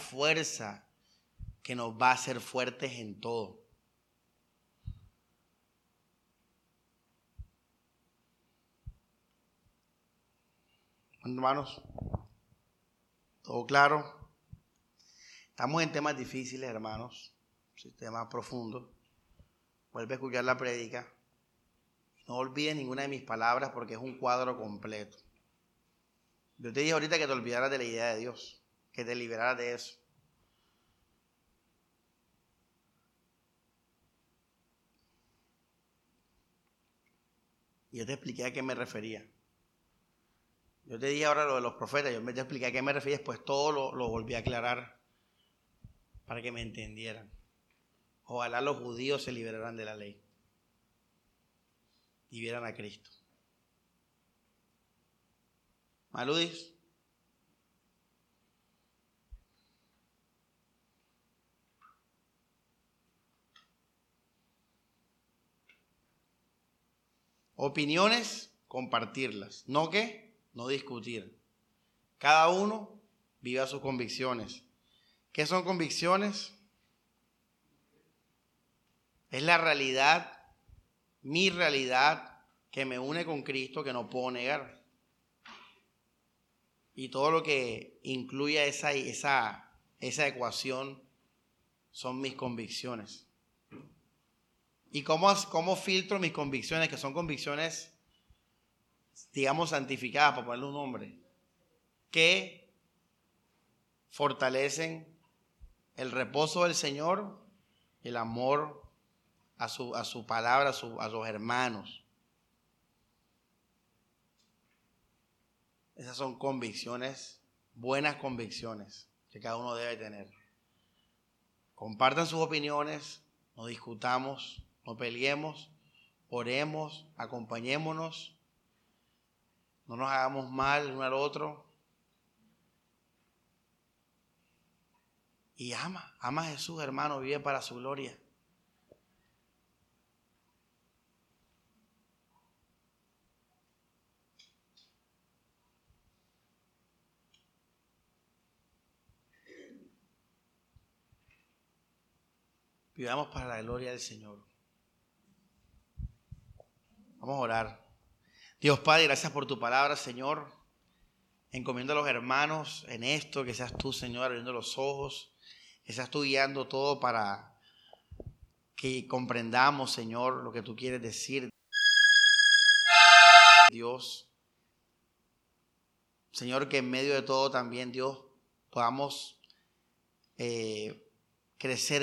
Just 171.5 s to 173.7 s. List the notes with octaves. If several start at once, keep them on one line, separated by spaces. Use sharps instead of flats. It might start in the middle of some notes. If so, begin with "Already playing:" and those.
G#6
F5 A5 D#6 E6 G6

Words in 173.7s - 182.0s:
Dios. Señor, que en medio de todo también, Dios, podamos eh, crecer